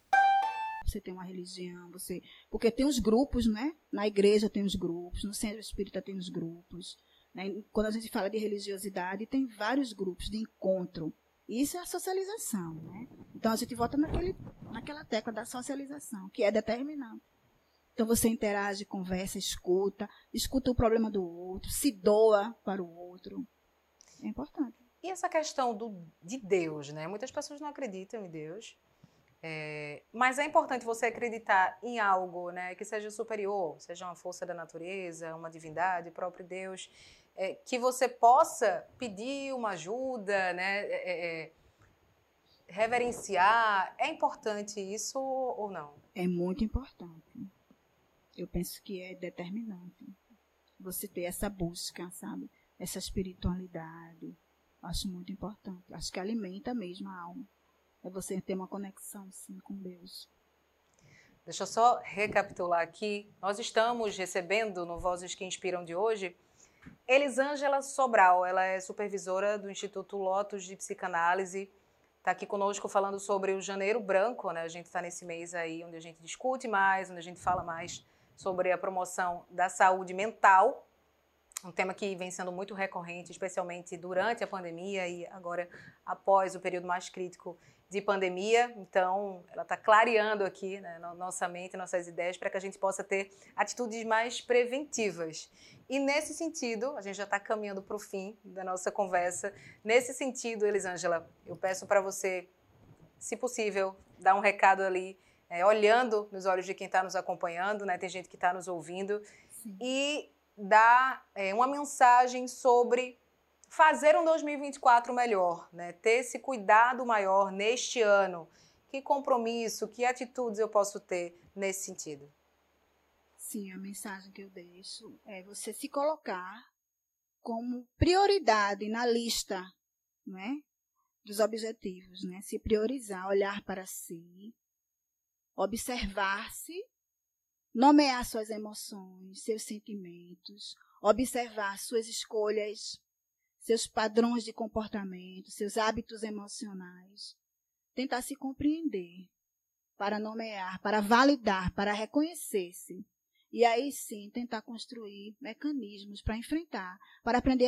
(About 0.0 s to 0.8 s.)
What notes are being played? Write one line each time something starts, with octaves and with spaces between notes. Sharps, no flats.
G5
A5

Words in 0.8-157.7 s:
você tem uma religião, você. Porque tem os grupos, né? Na igreja tem os grupos, no centro espírita tem os grupos. Né? Quando a gente fala de religiosidade, tem vários grupos de encontro. Isso é a socialização, né? Então a gente volta naquele, naquela tecla da socialização, que é determinante. Então você interage, conversa, escuta, escuta o problema do outro, se doa para o outro. É importante. E essa questão do, de Deus, né? Muitas pessoas não acreditam em Deus. É, mas é importante você acreditar em algo né, que seja superior, seja uma força da natureza, uma divindade, o próprio Deus, é, que você possa pedir uma ajuda, né, é, é, reverenciar. É importante isso ou não? É muito importante. Eu penso que é determinante. Você ter essa busca, sabe? Essa espiritualidade. Acho muito importante. Acho que alimenta mesmo a alma. É você ter uma conexão, sim, com Deus. Deixa eu só recapitular aqui. Nós estamos recebendo no Vozes que Inspiram de hoje Elisângela Sobral. Ela é supervisora do Instituto Lotus de Psicanálise. Está aqui conosco falando sobre o Janeiro Branco, né? A gente está nesse mês aí onde a gente discute mais, onde a gente fala mais sobre a promoção da saúde mental. Um tema que vem sendo muito recorrente, especialmente durante a pandemia e agora após o período mais crítico de pandemia. Então, ela está clareando aqui né, nossa mente, nossas ideias, para que a gente possa ter atitudes mais preventivas. E nesse sentido, a gente já está caminhando para o fim da nossa conversa. Nesse sentido, Elisângela, eu peço para você, se possível, dar um recado ali, é, olhando nos olhos de quem está nos acompanhando, né? Tem gente que está nos ouvindo. Sim. E dar é, uma mensagem sobre fazer um 2024 melhor, né? Ter esse cuidado maior neste ano. Que compromisso, que atitudes eu posso ter nesse sentido? Sim, a mensagem que eu deixo é você se colocar como prioridade na lista, não é? Dos objetivos, né? Se priorizar, olhar para si, observar-se, nomear suas emoções, seus sentimentos, observar suas escolhas, seus padrões de comportamento, seus hábitos emocionais, tentar se compreender, para nomear, para validar, para reconhecer-se. E aí sim tentar construir mecanismos para enfrentar, para aprender